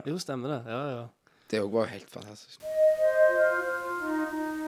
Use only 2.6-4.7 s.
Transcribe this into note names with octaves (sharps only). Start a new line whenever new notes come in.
D#5
C5
F4
F4
D#4
D#4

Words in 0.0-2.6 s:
Jo, stemmer det. Ja, ja. Det òg var jo helt fantastisk.